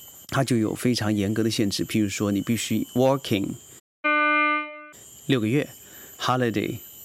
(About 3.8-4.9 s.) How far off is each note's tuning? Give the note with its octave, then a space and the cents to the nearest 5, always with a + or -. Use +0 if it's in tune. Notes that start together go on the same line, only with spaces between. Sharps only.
D4 +35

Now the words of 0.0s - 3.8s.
它就有非常严格的限制，譬如说你必须 working